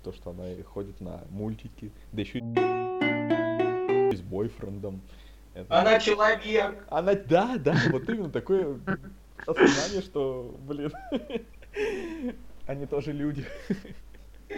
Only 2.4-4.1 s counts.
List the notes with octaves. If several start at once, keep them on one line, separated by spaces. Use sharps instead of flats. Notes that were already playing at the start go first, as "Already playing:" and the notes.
Already playing: A#2
F#4
A#2 D4
E4
F#4
B2 G4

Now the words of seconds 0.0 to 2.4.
то, что она ходит на мультики, да еще